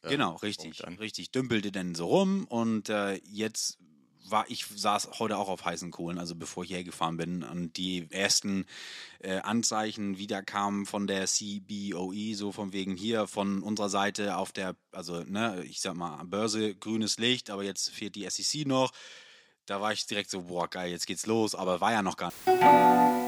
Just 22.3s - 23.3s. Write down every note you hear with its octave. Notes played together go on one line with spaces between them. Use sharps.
F#4
F3 B3 D4